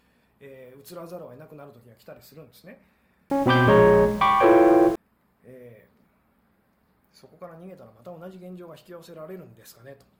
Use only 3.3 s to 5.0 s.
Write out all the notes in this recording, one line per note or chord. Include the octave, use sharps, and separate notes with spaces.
C#4
B2 C4 B5 D6 G6
A#1 G#3 C#5 A#5
G5 B5 C#6 D6
E4 F4 A4 B4 C#5 G5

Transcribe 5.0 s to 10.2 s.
えー、そこから逃げたらまた同じ現状が引き寄せられるんですかねと。